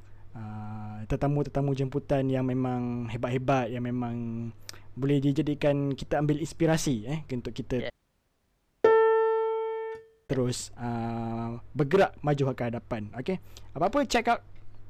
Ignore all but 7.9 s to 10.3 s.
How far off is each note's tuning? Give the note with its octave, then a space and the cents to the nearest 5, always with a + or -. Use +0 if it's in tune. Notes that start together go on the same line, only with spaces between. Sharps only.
A4 +20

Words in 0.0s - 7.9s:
uh, tetamu-tetamu jemputan yang memang hebat-hebat yang memang boleh dijadikan kita ambil inspirasi eh untuk kita yeah.